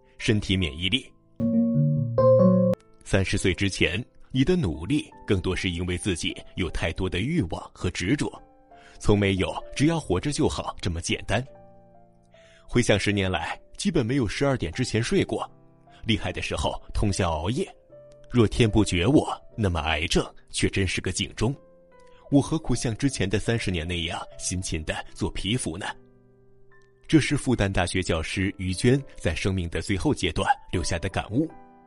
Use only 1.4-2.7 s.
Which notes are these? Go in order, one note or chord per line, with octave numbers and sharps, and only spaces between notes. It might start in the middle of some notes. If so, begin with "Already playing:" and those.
Already playing: G#2 F3 A#3 C#5
A#3
D3
A#2
A#2 C5
F#3 C#5